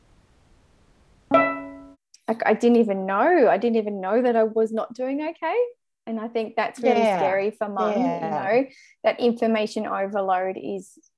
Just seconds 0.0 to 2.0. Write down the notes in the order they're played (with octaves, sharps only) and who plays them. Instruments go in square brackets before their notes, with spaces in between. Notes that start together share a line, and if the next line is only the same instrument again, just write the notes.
[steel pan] C#4 E5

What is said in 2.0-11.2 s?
like I didn't even know. I didn't even know that I was not doing okay. And I think that's really yeah. scary for mum. Yeah. You know, that information overload is